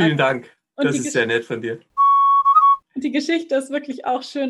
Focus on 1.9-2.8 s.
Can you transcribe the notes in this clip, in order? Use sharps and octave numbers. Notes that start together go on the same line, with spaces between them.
C#6
C#6
D#6
C#6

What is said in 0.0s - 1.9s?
Vielen Dank. Und das ist sehr nett von dir.